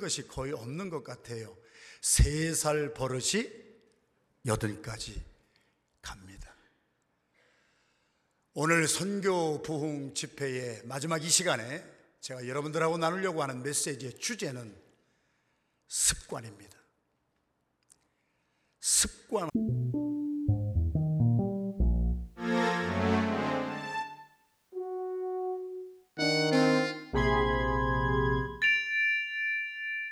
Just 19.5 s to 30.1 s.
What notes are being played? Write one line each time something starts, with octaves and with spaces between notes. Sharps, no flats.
A3
B2
D4
G#2
E2
D#3
A#2
G3
A#1
F3 A#3 A4 G#6 A#6
F#2 F#3 A3
D3 G#3 C4
A5
F#4
D#3 D4 D#4 F#5
C4 F4
A#1 C3 G#4 B5 C6 G#6
A6 D7 F7